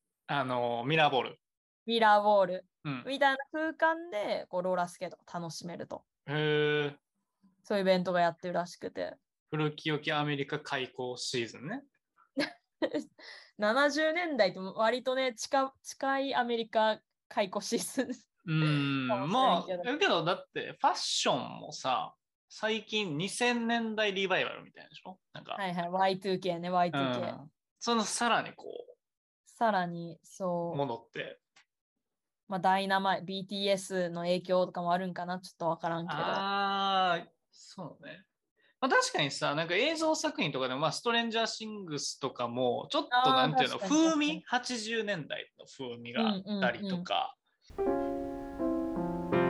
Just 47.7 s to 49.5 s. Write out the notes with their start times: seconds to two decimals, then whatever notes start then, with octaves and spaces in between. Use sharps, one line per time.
47.78 G4
47.86 C#4 F4
48.59 C4 E4
48.96 F3
49.32 C3 F3 G3 C4 F4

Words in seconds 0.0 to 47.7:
あの、ミラーボール。ミラーボールうん。みたいな空間でこうローラースケートを楽しめると。へえ。そういうイベントがやってるらしくて。古き良きアメリカ開港シーズンね。70年代って割とね、近近いアメリカ開港シーズン。うーん。まあ、だけど、だって、ファッションもさ、最近2000年代リバイバルみたいでしょ？なんか、はいはい、Y2K ね、Y2K。うん。そのさらにこさらに、そう。う、、戻って。まあ、ダイナマイ、BTS の影響とかもあるんかな、ちょっとわからんけど。ああ、そうね。まあ、確かにさ、なんか映像作品とかでも、まあ、ストレンジャーシングスとかも、ちょっとなんていうの、風味、80年代の風味があったりとか、